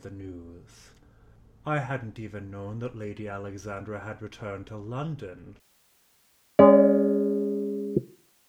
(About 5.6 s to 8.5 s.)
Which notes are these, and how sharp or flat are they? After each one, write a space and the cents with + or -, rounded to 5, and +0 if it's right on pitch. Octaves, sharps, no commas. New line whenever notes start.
G#3 -25 C#4 -5 D5 -45